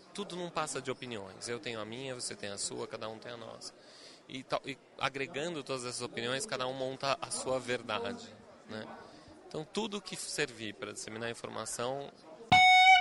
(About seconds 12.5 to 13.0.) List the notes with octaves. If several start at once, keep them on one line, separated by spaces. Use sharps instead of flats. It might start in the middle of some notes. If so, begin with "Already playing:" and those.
F#5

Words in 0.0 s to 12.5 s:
Tudo não passa de opiniões. Eu tenho a minha, você tem a sua, cada um tem a nossa. E, e agregando todas essas opiniões, cada um monta a sua verdade. Né? Então, tudo que servir para disseminar informação,